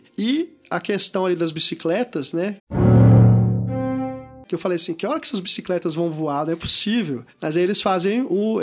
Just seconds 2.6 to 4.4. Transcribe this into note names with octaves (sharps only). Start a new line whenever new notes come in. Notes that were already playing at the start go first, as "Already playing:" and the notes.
F#1 D2 A#2 D#3 F#3 C4
C4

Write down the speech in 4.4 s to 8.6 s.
Que eu falei assim, que hora que essas bicicletas vão voar? Não é possível. Mas aí eles fazem o.